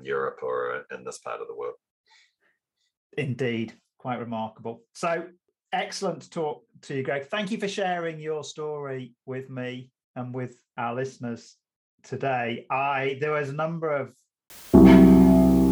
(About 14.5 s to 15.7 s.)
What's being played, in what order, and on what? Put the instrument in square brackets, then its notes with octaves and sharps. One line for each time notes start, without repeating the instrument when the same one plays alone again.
[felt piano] C2 C3 F#3